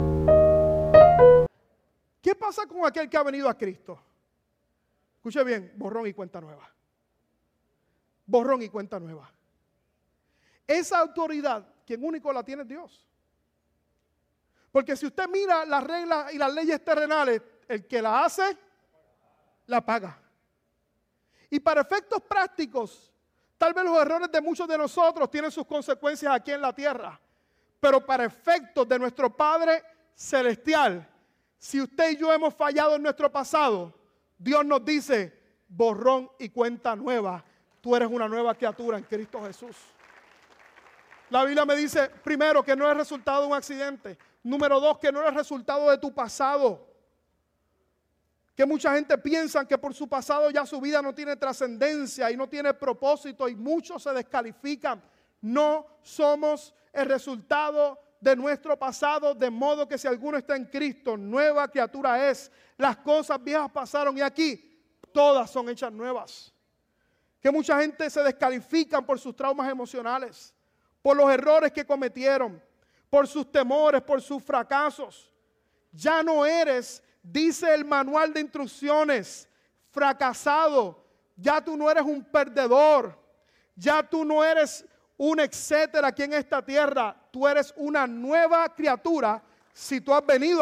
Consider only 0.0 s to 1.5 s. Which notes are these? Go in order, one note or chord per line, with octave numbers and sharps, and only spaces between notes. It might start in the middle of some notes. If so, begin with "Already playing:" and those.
Already playing: D#2
D#5
D#5
F5
B4